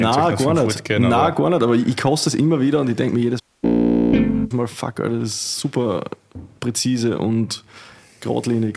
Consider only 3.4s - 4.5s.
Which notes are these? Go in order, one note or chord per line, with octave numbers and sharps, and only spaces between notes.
A#1
G1 A3 C4